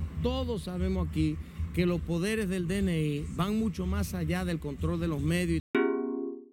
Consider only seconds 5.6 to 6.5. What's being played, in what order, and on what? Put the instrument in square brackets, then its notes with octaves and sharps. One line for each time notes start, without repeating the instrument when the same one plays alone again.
[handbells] B3 C#4 F4 G4 G#4